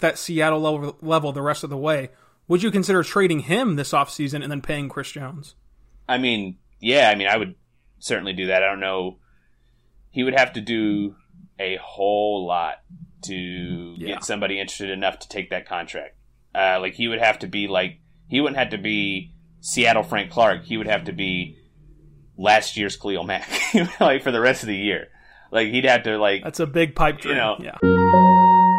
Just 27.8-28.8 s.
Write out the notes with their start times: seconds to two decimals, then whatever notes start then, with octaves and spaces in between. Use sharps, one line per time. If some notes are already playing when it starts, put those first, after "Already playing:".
27.82 F#2 A#4
27.98 A#5
28.13 F#3